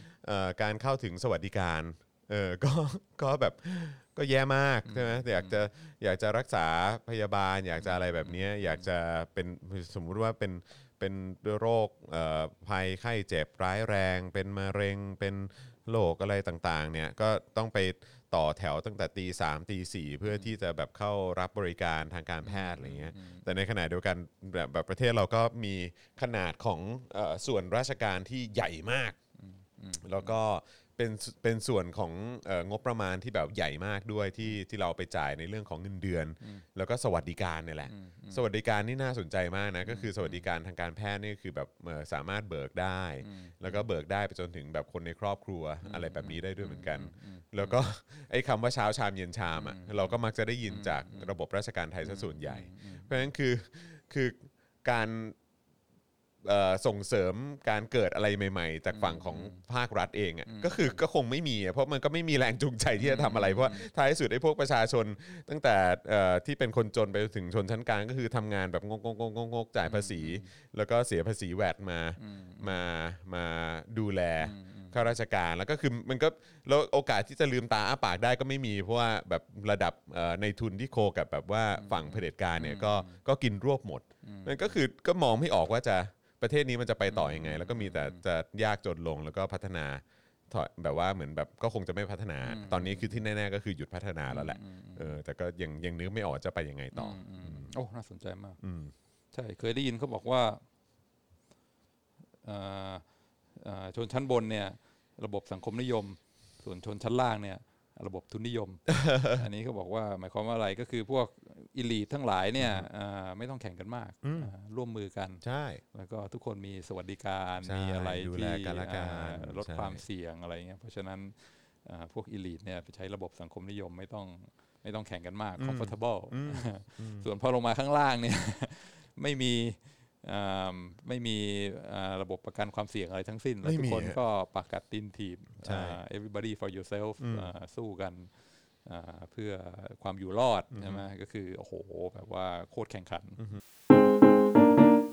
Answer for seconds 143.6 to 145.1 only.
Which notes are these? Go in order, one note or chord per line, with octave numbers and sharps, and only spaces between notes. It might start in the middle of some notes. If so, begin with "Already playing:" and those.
G#3 C4
G#3 C4
A#3 D4
A#3 D4